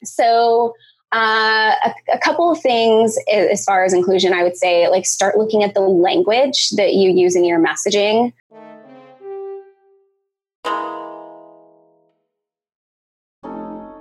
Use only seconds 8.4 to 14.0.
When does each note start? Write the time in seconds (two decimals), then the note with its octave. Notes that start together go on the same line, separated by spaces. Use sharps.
8.51 D#3 A3 D#4
8.83 C#3 C4
9.21 G4
10.65 E3 G#3 A#3
13.43 F1 C#4 D#4 A4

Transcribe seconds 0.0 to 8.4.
So, uh, a, a, couple of things as far as inclusion, I would say, like start looking at the language that you use in your messaging.